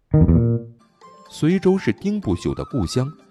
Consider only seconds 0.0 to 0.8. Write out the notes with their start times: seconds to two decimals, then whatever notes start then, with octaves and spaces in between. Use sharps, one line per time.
0.14 D#3
0.21 F2
0.28 E2
0.35 A#2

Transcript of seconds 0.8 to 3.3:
随州是丁不朽的故乡，